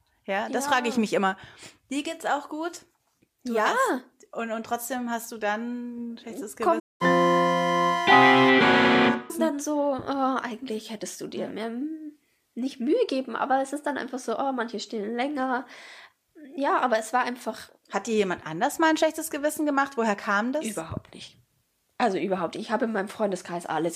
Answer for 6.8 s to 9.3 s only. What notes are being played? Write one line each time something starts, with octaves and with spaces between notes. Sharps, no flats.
F3 C4 F4 B5 C6 A6
C4 G4 F#5 G#5 D#6
A#3 C4 D4 F#4 B4 C#5